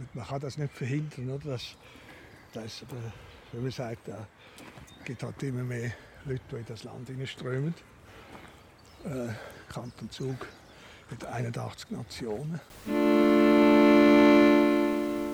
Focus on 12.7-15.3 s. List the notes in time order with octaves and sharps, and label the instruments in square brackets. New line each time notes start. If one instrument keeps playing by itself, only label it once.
[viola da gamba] A3 D4 F4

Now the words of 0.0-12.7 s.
man kann das nicht verhindern, oder? Das, das, aber wenn man sagt, da gibt halt immer mehr Leute, die in das Land hineinströmen. Äh, Kanton Zug mit 81 Nationen,